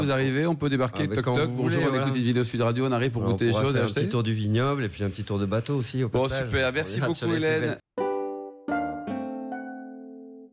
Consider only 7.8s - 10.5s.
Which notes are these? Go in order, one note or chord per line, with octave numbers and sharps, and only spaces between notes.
D4 G4 B4
D#2 D4 F5
A3 C4
F#5